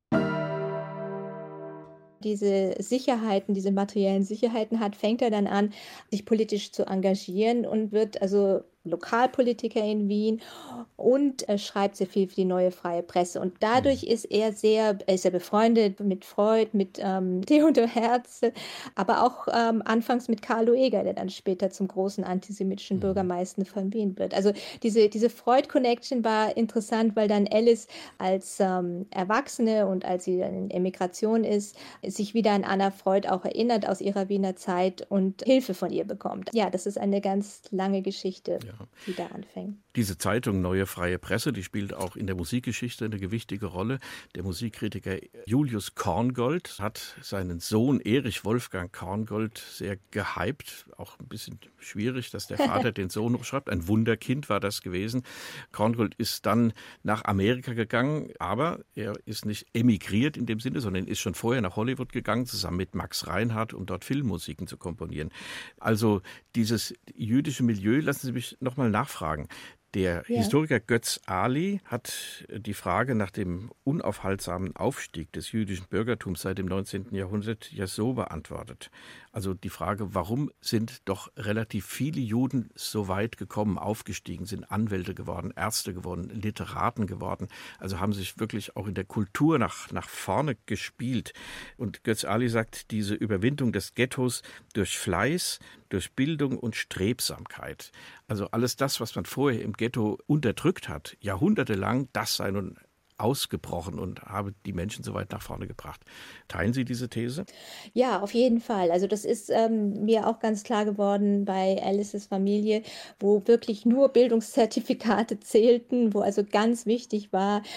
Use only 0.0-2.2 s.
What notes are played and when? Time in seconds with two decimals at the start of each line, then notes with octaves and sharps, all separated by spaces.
0.12 D#3 G3 E5 F6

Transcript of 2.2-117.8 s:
diese Sicherheiten, diese materiellen finanziellen Sicherheiten hat, fängt er dann an, sich politisch zu engagieren und wird also Lokalpolitiker in Wien und äh, schreibt sehr viel für die neue freie Presse. Und dadurch mhm. ist er sehr, er ist er befreundet mit Freud, mit ähm, Theodor Herzl, aber auch ähm, anfangs mit Karl Lueger, der dann später zum großen antisemitischen mhm. Bürgermeister von Wien wird. Also diese, diese Freud-Connection war interessant, weil dann Alice als ähm, Erwachsene und als sie dann in Emigration ist, sich wieder an Anna Freud auch erinnert aus ihrer Wiener Zeit und Hilfe von ihr bekommt. Ja, das ist eine ganz lange Geschichte. Ja die da anfängt. Diese Zeitung Neue Freie Presse, die spielt auch in der Musikgeschichte eine gewichtige Rolle. Der Musikkritiker Julius Korngold hat seinen Sohn Erich Wolfgang Korngold sehr gehypt. Auch ein bisschen schwierig, dass der Vater den Sohn noch schreibt. Ein Wunderkind war das gewesen. Korngold ist dann nach Amerika gegangen, aber er ist nicht emigriert in dem Sinne, sondern ist schon vorher nach Hollywood gegangen, zusammen mit Max Reinhardt, um dort Filmmusiken zu komponieren. Also dieses jüdische Milieu, lassen Sie mich nochmal nachfragen. Der ja. Historiker Götz Ali hat die Frage nach dem unaufhaltsamen Aufstieg des jüdischen Bürgertums seit dem 19. Jahrhundert ja so beantwortet. Also die Frage, warum sind doch relativ viele Juden so weit gekommen, aufgestiegen, sind Anwälte geworden, Ärzte geworden, Literaten geworden, also haben sich wirklich auch in der Kultur nach, nach vorne gespielt. Und Götz Ali sagt, diese Überwindung des Ghettos durch Fleiß, durch Bildung und Strebsamkeit. Also alles das, was man vorher im Ghetto unterdrückt hat, jahrhundertelang, das sei nun ausgebrochen und habe die Menschen so weit nach vorne gebracht. Teilen Sie diese These? Ja, auf jeden Fall. Also das ist ähm, mir auch ganz klar geworden bei Alices Familie, wo wirklich nur Bildungszertifikate zählten, wo also ganz wichtig war,